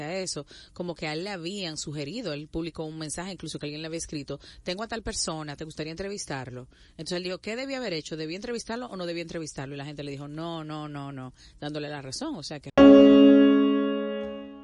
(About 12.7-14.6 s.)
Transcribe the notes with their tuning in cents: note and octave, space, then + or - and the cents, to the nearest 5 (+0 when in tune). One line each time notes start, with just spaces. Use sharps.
G#3 +30 C#4 +0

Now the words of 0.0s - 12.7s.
a eso, como que a él le habían sugerido, él publicó un mensaje incluso que alguien le había escrito, tengo a tal persona, ¿te gustaría entrevistarlo? Entonces él dijo, ¿qué debía haber hecho? ¿Debía entrevistarlo o no debía entrevistarlo? Y la gente le dijo, no, no, no, no, dándole la razón, o sea que